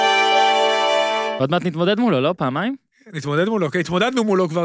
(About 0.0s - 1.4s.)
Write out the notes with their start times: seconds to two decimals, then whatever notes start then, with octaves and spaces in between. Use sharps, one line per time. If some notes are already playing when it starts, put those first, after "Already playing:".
Already playing: A3 E4 G4 D5 G5
0.33 D5